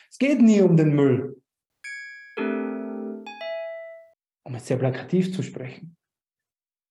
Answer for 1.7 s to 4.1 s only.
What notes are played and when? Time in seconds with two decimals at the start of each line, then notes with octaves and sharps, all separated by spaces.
1.84 G#6 C#7 D7
2.37 A3 C4 D4 G4 A4 A#4
3.27 G#5
3.41 E5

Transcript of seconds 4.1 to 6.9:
Um es sehr plakativ zu sprechen.